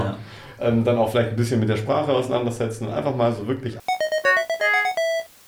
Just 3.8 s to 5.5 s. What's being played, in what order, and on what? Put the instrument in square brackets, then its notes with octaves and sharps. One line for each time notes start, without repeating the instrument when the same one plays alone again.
[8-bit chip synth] F#5
D#5
D#5
[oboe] F#4 [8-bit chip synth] C#5
[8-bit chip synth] E5
E5
[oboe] G#4 [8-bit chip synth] D#5
[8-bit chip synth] F#5
F#5
E5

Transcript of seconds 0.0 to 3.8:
Ja. Ähm, dann auch vielleicht ein bisschen mit der Sprache auseinandersetzen und einfach mal so wirklich